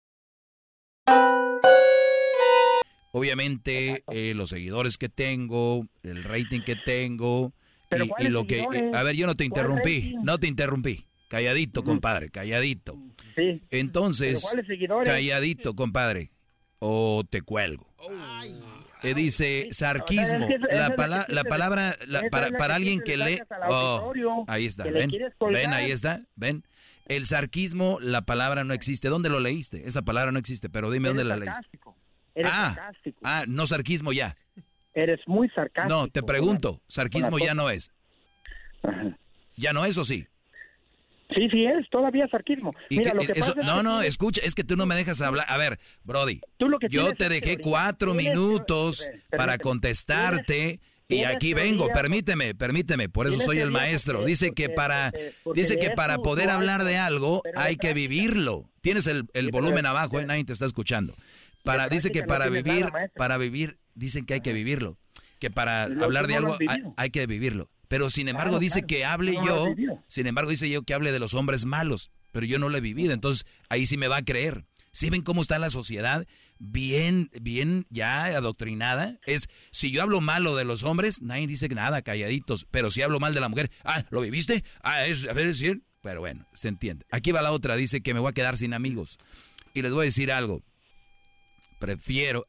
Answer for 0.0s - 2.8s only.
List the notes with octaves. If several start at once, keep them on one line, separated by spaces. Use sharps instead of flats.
C4 B4
C5 C#5 F#5
B4 A#5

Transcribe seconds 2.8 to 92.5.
Obviamente, eh, los seguidores que tengo, el rating que tengo, y, lo que... Eh, a ver, yo no te interrumpí, no te interrumpí. Calladito, compadre, calladito. Sí. Entonces, calladito, compadre, o te cuelgo. Eh, dice sarquismo. la, la palabra para, para alguien que lee. Oh, ahí está, ven. Ven, ahí está, ven. El sarquismo, la palabra no existe. ¿Dónde lo leíste? Esa palabra no existe, pero dime dónde la leíste. Ah, sarcástico. Ah, no sarquismo ya. Eres muy sarcástico. No, te pregunto, sarquismo ya no es. ¿Ya no es o sí? Sí, sí es, todavía sarquismo. Mira, lo que no, no, escucha, es que tú no me dejas hablar. A ver, Brody, yo te dejé cuatro minutos para contestarte y aquí vengo, permíteme, permíteme, por eso soy el maestro. Dice que para, dice que para poder hablar de algo hay que vivirlo. Tienes el, el volumen abajo, eh, nadie te está escuchando. Para, dice que para vivir, para vivir, dicen que hay que vivirlo. Que para hablar de algo hay, que vivirlo. Pero sin embargo dice que hable yo, sin embargo dice yo que hable de los hombres malos, pero yo no lo he vivido, entonces ahí sí me va a creer. ¿Sí ven cómo está la sociedad? Bien, bien ya adoctrinada. Es, si yo hablo malo de los hombres, nadie dice nada, calladitos. Pero si hablo mal de la mujer, ah, ¿lo viviste? Ah, es, a ver, decir. Pero bueno, se entiende. Aquí va la otra, dice que me voy a quedar sin amigos. Y les voy a decir algo prefiero.